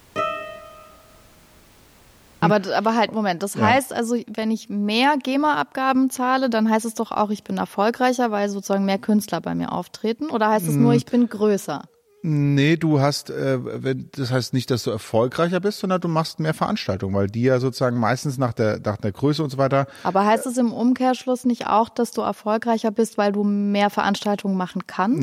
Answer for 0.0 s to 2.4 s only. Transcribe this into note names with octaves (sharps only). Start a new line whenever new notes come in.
D#5 E5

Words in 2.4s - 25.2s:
Aber, aber halt, Moment, das Ja. heißt also, wenn ich mehr GEMA-Abgaben zahle, dann heißt es doch auch, ich bin erfolgreicher, weil sozusagen mehr Künstler bei mir auftreten? Oder heißt es nur, Mm. ich bin größer? Nee, du hast, äh, wenn, das heißt nicht, dass du erfolgreicher bist, sondern du machst mehr Veranstaltungen, weil die ja sozusagen meistens nach der, nach der Größe und so weiter. Aber heißt es im Umkehrschluss nicht auch, dass du erfolgreicher bist, weil du mehr Veranstaltungen machen kannst?